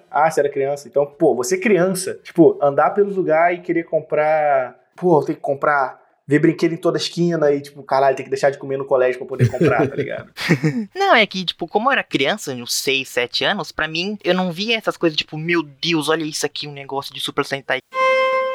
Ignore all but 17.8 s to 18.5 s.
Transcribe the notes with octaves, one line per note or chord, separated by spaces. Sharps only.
C5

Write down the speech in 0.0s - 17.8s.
Ah, você era criança. Então, pô, você criança, tipo, andar pelos lugares e querer comprar. Pô, tem que comprar. Ver brinquedo em toda esquina e, tipo, caralho, tem que deixar de comer no colégio pra poder comprar, tá ligado? Não, é que, tipo, como eu era criança, uns 6, 7 anos, pra mim, eu não via essas coisas, tipo, meu Deus, olha isso aqui, um negócio de Super Sentai